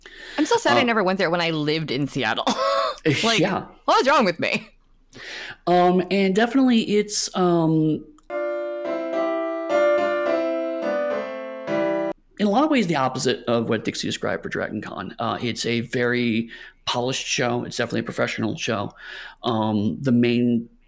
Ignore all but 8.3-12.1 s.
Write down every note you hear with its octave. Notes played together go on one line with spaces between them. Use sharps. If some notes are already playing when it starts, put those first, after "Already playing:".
Already playing: D4 F4
C4 E4
E4 G4
D4 F4
D4 F4
C4 E4
B3 D4
A3 C4
E3 G3